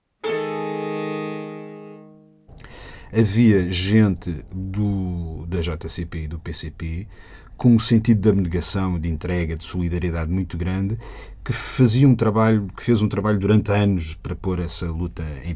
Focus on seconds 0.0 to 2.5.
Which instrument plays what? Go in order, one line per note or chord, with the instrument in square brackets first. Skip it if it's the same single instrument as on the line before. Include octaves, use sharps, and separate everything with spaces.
[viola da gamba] D#3 G#3 [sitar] G#4 A4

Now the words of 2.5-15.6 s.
havia gente do, da JCP e do PCP com um sentido de abnegação, de entrega, de solidariedade muito grande, que fazia um trabalho, que fez um trabalho durante anos para pôr essa luta em